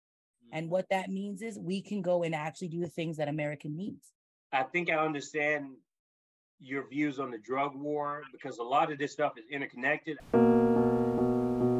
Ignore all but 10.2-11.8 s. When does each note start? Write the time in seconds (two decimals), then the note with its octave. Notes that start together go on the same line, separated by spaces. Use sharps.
10.34 B2 A#3
10.76 B2
11.18 B2
11.60 B2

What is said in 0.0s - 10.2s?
And mm. what that means is we can go and actually do the things that America needs. I think I understand your views on the drug war because a lot of this stuff is interconnected.